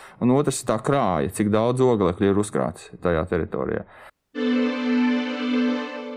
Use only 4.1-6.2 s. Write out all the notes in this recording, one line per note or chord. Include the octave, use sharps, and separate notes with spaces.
B3 D4 A4 C5 D5